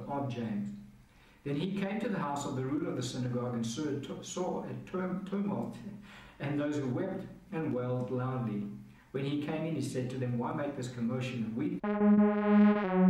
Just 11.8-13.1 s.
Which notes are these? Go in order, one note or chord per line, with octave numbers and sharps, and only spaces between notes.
G#3
G#3
G#3
G#3
F#3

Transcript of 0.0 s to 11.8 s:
of James. Then he came to the house of the ruler of the synagogue and saw a tumult and those who wept and wailed loudly. When he came in, he said to them, Why make this commotion and weep?